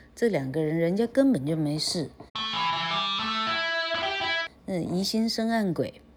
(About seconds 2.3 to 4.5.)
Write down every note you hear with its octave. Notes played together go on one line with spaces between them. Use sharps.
A3
E3
E3
G3
A3
E4
E4
G4
E4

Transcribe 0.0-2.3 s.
这两个人，人家根本就没事，